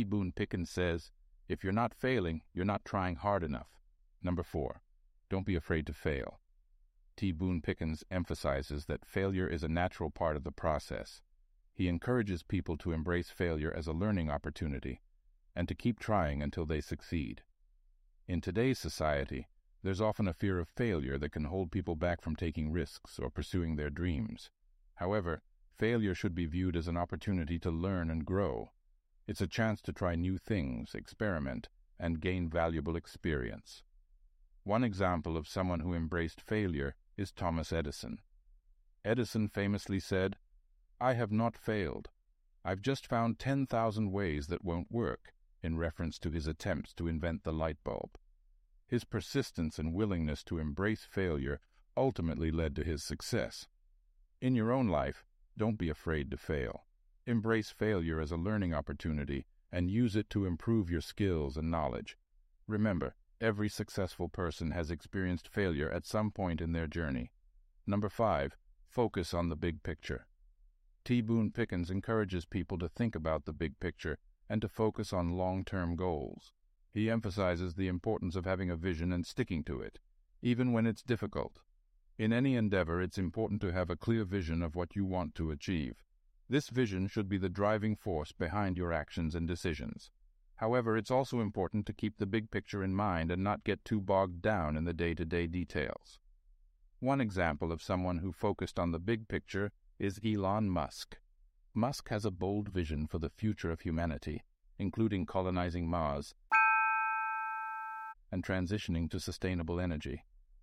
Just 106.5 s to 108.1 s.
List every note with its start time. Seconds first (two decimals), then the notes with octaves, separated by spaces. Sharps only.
106.52 A5 E6 G6 C#7 D#7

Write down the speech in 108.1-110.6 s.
and transitioning to sustainable energy.